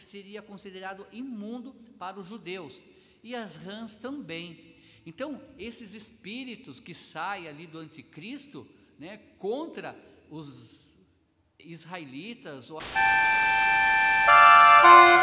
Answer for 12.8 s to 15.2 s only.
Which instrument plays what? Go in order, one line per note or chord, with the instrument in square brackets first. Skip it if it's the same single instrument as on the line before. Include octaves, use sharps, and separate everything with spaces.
[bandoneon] G5 A5
[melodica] D5 F5 E6
F4 F#5 C6